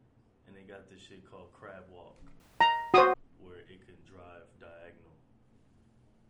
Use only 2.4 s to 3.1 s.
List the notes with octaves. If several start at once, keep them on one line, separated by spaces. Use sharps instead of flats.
A#5
F#4 C5 D#6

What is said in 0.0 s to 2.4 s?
And they got this shit called crab walk,